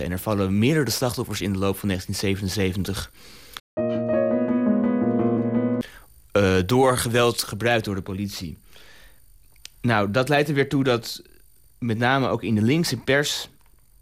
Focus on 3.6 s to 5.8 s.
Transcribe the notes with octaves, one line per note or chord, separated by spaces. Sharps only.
A#2 D#5
A#2
D#5
A#2 C#5
B3
B3
G#3
B3
A#2
A#2
A#2
B3